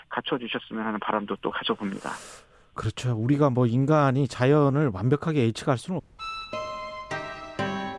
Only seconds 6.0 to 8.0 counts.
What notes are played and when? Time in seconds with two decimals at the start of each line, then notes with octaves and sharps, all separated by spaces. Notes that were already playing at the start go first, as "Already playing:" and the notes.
6.20 E6
6.53 D#5 C6
7.11 D#4 G4 E5
7.59 G3 C4 C#5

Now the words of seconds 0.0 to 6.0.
갖춰주셨으면 하는 바람도 또 가져봅니다. 그렇죠. 우리가 뭐 인간이 자연을 완벽하게 예측할 수는